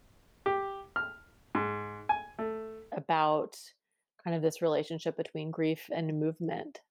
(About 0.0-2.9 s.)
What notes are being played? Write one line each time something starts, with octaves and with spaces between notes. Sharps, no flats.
G4
F6
G#2
G#5
A3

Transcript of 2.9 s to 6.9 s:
about kind of this relationship between grief and movement.